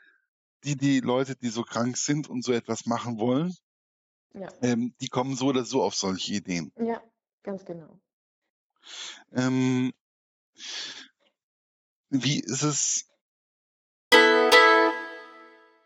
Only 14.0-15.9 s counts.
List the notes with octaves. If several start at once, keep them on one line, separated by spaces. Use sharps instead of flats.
B3 E4 A4
B3 E4 A4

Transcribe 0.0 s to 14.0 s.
die, die Leute, die so krank sind und so etwas machen wollen, ja. ähm, die kommen so oder so auf solche Ideen. Ja, ganz genau. Ähm, wie ist es?